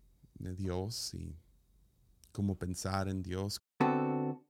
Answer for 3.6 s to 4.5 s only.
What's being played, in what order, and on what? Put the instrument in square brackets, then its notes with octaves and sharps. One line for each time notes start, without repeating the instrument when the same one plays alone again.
[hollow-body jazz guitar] D3 B3 C4 F#4 A4